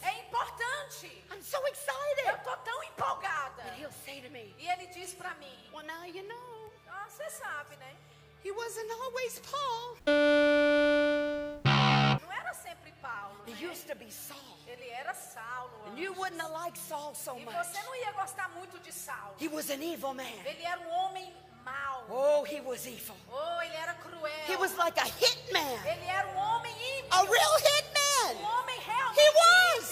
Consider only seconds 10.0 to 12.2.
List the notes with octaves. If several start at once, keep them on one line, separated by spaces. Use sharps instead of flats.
D4
C#2